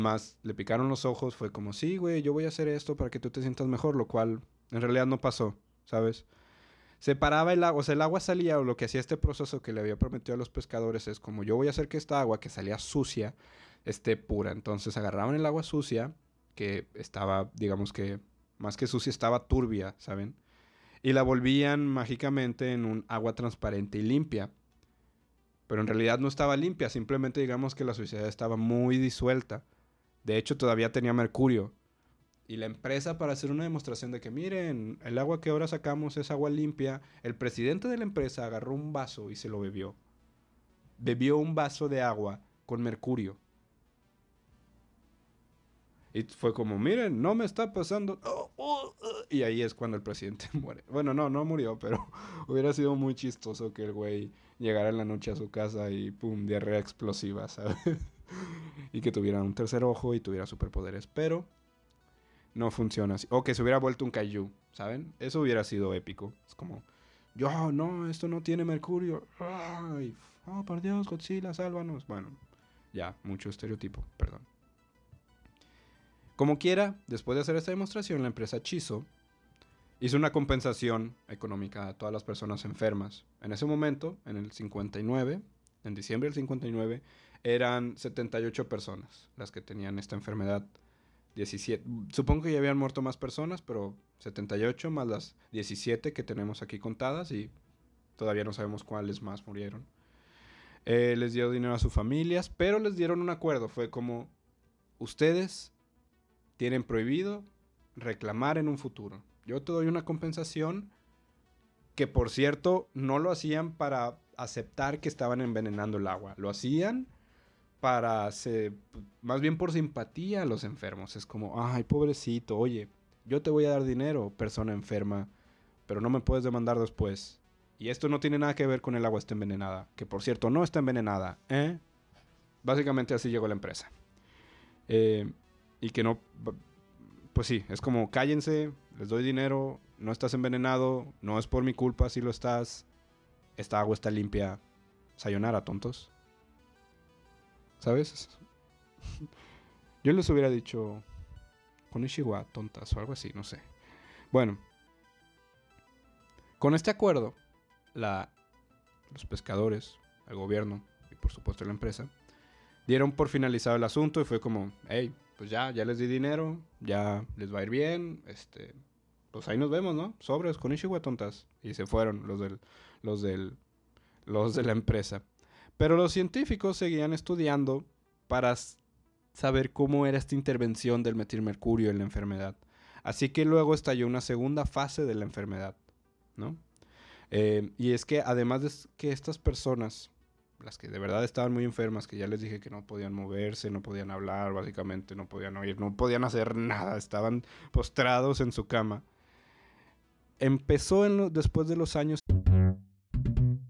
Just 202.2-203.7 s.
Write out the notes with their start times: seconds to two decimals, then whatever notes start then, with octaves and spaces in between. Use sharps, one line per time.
202.29 F#2
202.46 F#2
203.14 B2
203.25 A#2
203.37 B2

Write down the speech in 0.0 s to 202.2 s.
más le picaron los ojos, fue como, sí, güey, yo voy a hacer esto para que tú te sientas mejor, lo cual en realidad no pasó, ¿sabes? separaba el agua, o sea, el agua salía, o lo que hacía este proceso que le había prometido a los pescadores es como yo voy a hacer que esta agua que salía sucia esté pura. Entonces agarraban el agua sucia, que estaba, digamos que, más que sucia, estaba turbia, ¿saben? Y la volvían mágicamente en un agua transparente y limpia. Pero en realidad no estaba limpia, simplemente digamos que la suciedad estaba muy disuelta. De hecho, todavía tenía mercurio. Y la empresa para hacer una demostración de que miren, el agua que ahora sacamos es agua limpia, el presidente de la empresa agarró un vaso y se lo bebió. Bebió un vaso de agua con mercurio. Y fue como, miren, no me está pasando. Oh, oh". Y ahí es cuando el presidente muere. Bueno, no, no murió, pero hubiera sido muy chistoso que el güey llegara en la noche a su casa y pum, diarrea explosiva, ¿sabes? y que tuviera un tercer ojo y tuviera superpoderes. Pero no funciona así. O que se hubiera vuelto un kaiju, ¿saben? Eso hubiera sido épico. Es como, yo, no, esto no tiene mercurio. Ay, oh, por Dios, Godzilla, sálvanos. Bueno, ya, mucho estereotipo, perdón. Como quiera, después de hacer esta demostración, la empresa Chizo hizo una compensación económica a todas las personas enfermas. En ese momento, en el 59, en diciembre del 59, eran 78 personas las que tenían esta enfermedad 17. Supongo que ya habían muerto más personas, pero 78 más las 17 que tenemos aquí contadas y todavía no sabemos cuáles más murieron. Eh, les dio dinero a sus familias, pero les dieron un acuerdo. Fue como, ustedes tienen prohibido reclamar en un futuro. Yo te doy una compensación que, por cierto, no lo hacían para aceptar que estaban envenenando el agua. Lo hacían para, se, más bien por simpatía a los enfermos. Es como, ay, pobrecito, oye, yo te voy a dar dinero, persona enferma, pero no me puedes demandar después. Y esto no tiene nada que ver con el agua está envenenada, que por cierto no está envenenada, ¿eh? Básicamente así llegó la empresa. Eh, y que no, pues sí, es como cállense, les doy dinero, no estás envenenado, no es por mi culpa si lo estás, esta agua está limpia, sayonara, tontos. ¿Sabes? Yo les hubiera dicho con Ishiwa, tontas o algo así, no sé. Bueno, con este acuerdo, la, los pescadores, el gobierno y por supuesto la empresa, dieron por finalizado el asunto y fue como, hey, pues ya, ya les di dinero, ya les va a ir bien, este, pues ahí nos vemos, ¿no? Sobres con Ishiwa tontas. Y se fueron los del, los del, los de la empresa. Pero los científicos seguían estudiando para saber cómo era esta intervención del metilmercurio en la enfermedad. Así que luego estalló una segunda fase de la enfermedad, ¿no? Eh, y es que además de que estas personas, las que de verdad estaban muy enfermas, que ya les dije que no podían moverse, no podían hablar, básicamente no podían oír, no podían hacer nada, estaban postrados en su cama. Empezó en después de los años